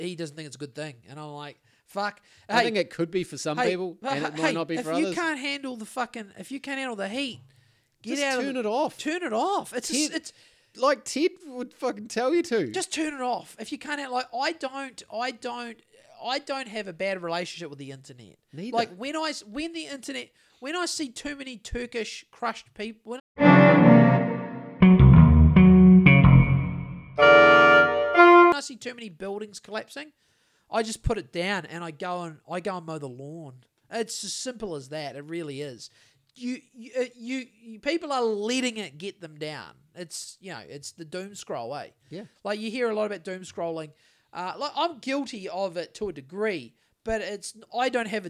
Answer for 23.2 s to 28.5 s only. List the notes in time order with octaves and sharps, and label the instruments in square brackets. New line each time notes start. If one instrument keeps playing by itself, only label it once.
[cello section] C#3 E3 F#3 C4 D4
C3 A#3
[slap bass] F#3
C2
D#2
F#3
C#3
F1
[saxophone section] E2 D3 A#4 D5
F4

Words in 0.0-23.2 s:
he doesn't think it's a good thing. And I'm like fuck. I hey, think it could be for some hey, people, and it hey, might not be for if for you others. can't handle the fucking if you can't handle the heat, get Just out turn of it off. Turn it off. It's a, Ted- it's like Ted would fucking tell you to. just turn it off. If you can't like I don't, I don't, I don't have a bad relationship with the internet. Neither. Like when I when the internet when I see too many Turkish crushed people, when